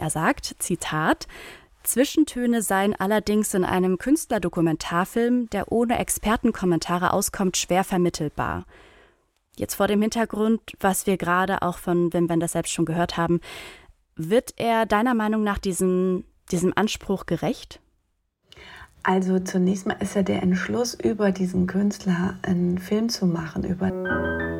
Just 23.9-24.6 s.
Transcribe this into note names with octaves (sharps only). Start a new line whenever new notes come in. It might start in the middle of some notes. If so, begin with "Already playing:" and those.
Already playing: F#3
G6
E2 F#6
G6
E3 A6